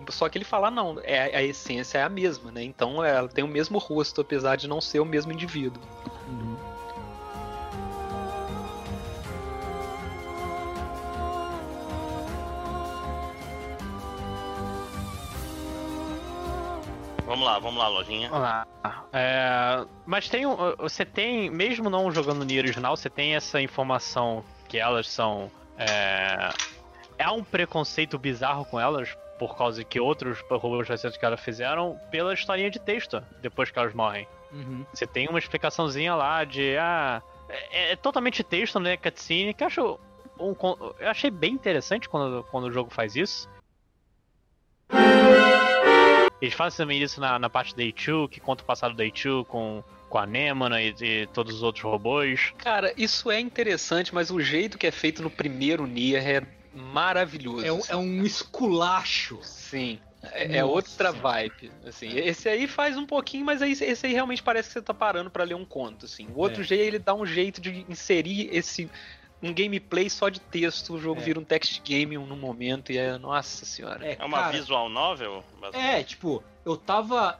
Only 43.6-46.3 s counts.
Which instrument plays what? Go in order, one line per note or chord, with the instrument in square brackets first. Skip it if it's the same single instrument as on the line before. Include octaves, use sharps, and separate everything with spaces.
[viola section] G#3 A3 C4 F#4 A#4 G5
C5 E5 F#5
D4 F#4 G4 A4 A#4 D5